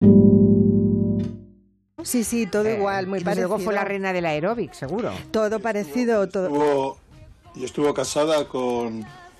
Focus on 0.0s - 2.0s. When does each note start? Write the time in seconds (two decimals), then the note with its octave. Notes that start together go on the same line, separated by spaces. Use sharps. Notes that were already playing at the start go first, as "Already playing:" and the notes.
0.01 A#1 G#2 G3